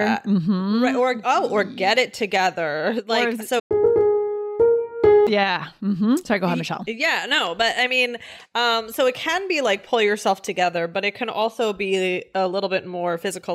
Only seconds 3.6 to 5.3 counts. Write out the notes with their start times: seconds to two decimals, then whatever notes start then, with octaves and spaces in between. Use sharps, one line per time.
3.71 G#4
3.83 A#4
3.96 G#4
4.60 A#4
5.04 G#4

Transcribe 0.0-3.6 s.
that. Mhm. Right, or oh, or get it together, like Or- so.